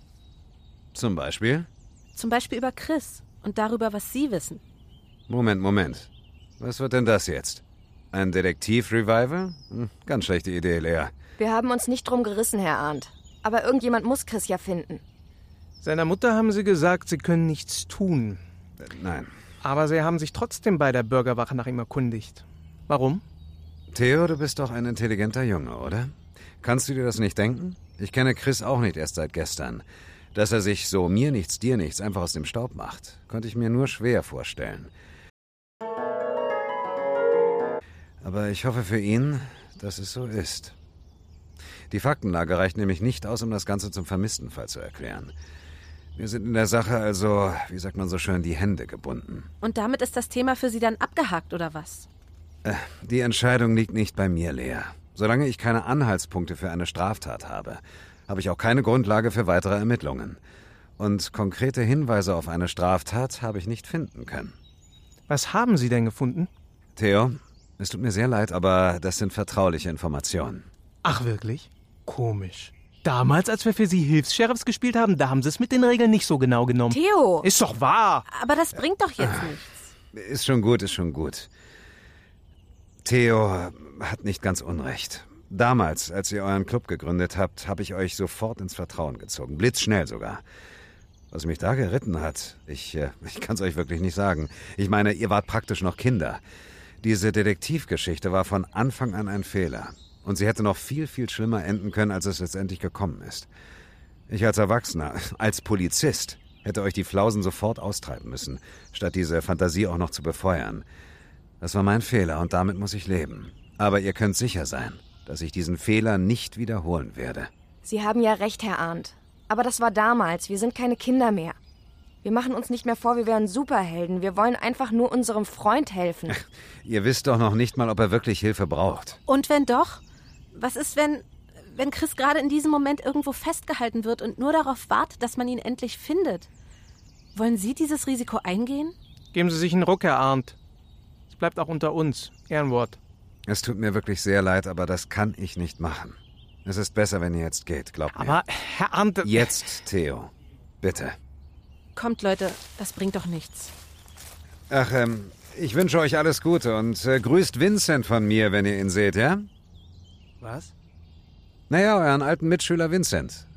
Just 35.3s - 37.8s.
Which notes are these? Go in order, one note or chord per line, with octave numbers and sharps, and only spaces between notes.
A3
B2
C#5
A#5
G#4
B5
F#3
C#3
A#4
F3
B2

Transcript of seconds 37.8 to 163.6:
Aber ich hoffe für ihn, dass es so ist. Die Faktenlage reicht nämlich nicht aus, um das Ganze zum Vermisstenfall zu erklären. Wir sind in der Sache also, wie sagt man so schön, die Hände gebunden. Und damit ist das Thema für Sie dann abgehakt, oder was? Äh, die Entscheidung liegt nicht bei mir, Lea. Solange ich keine Anhaltspunkte für eine Straftat habe, habe ich auch keine Grundlage für weitere Ermittlungen. Und konkrete Hinweise auf eine Straftat habe ich nicht finden können. Was haben Sie denn gefunden? Theo, es tut mir sehr leid, aber das sind vertrauliche Informationen. Ach wirklich? Komisch. Damals, als wir für Sie Hilfs-Sheriffs gespielt haben, da haben Sie es mit den Regeln nicht so genau genommen. Theo! Ist doch wahr! Aber das bringt doch jetzt nichts. Ist schon gut, ist schon gut. Theo hat nicht ganz unrecht. Damals, als ihr euren Club gegründet habt, habe ich euch sofort ins Vertrauen gezogen. Blitzschnell sogar. Was mich da geritten hat, ich, äh, ich kann es euch wirklich nicht sagen. Ich meine, ihr wart praktisch noch Kinder. Diese Detektivgeschichte war von Anfang an ein Fehler. Und sie hätte noch viel, viel schlimmer enden können, als es letztendlich gekommen ist. Ich als Erwachsener, als Polizist, hätte euch die Flausen sofort austreiben müssen, statt diese Fantasie auch noch zu befeuern. Das war mein Fehler und damit muss ich leben. Aber ihr könnt sicher sein, dass ich diesen Fehler nicht wiederholen werde. Sie haben ja recht, Herr Arndt. Aber das war damals. Wir sind keine Kinder mehr. Wir machen uns nicht mehr vor, wir wären Superhelden. Wir wollen einfach nur unserem Freund helfen. Ihr wisst doch noch nicht mal, ob er wirklich Hilfe braucht. Und wenn doch? Was ist, wenn, wenn Chris gerade in diesem Moment irgendwo festgehalten wird und nur darauf wartet, dass man ihn endlich findet? Wollen Sie dieses Risiko eingehen? Geben Sie sich einen Ruck, Herr Arndt. Es bleibt auch unter uns. Ehrenwort. Es tut mir wirklich sehr leid, aber das kann ich nicht machen. Es ist besser, wenn ihr jetzt geht, glaubt mir. Aber, Herr Arndt... Jetzt, Theo. Bitte. Kommt, Leute, das bringt doch nichts. Ach, ähm, ich wünsche euch alles Gute und äh, grüßt Vincent von mir, wenn ihr ihn seht, ja? Was? Naja, euren alten Mitschüler Vincent.